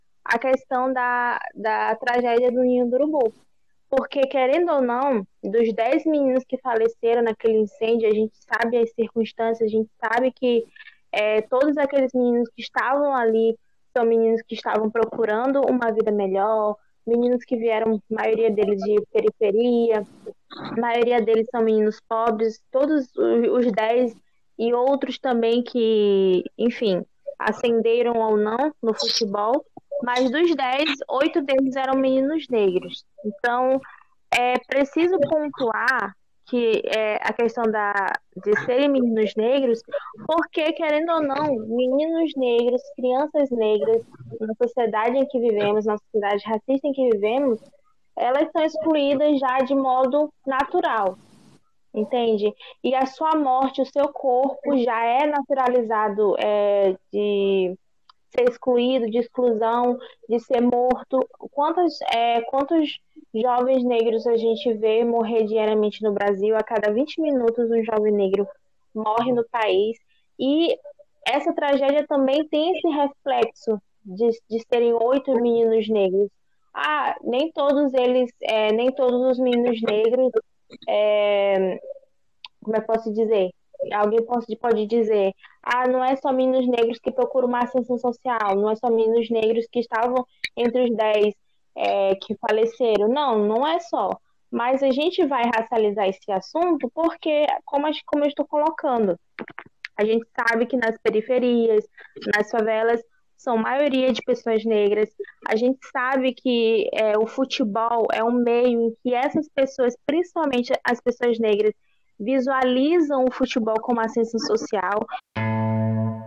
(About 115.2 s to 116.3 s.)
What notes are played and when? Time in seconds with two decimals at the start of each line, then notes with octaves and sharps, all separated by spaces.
115.37 A2